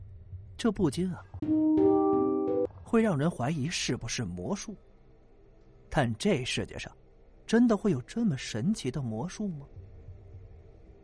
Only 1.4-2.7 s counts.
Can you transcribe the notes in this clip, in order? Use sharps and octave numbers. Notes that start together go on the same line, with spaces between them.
D#4
G4
C4
B4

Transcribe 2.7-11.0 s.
会让人怀疑是不是魔术。但这世界上，真的会有这么神奇的魔术吗？